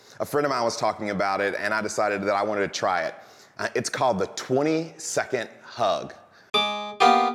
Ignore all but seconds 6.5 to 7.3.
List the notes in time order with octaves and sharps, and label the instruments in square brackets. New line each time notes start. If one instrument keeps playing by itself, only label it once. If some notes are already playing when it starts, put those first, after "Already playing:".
[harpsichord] G#3 D6
A#3 B3 F4 G4